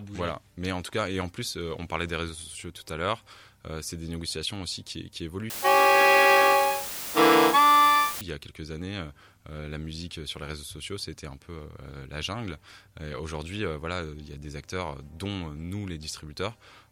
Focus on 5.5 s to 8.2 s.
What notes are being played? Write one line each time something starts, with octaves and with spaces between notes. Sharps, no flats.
G4 C#5 G#5
D3 E3 A#3
A5 D6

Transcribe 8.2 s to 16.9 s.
Il y a quelques années, la musique sur les réseaux sociaux, c'était un peu la jungle. Aujourd'hui, voilà, il y a des acteurs, dont nous, les distributeurs,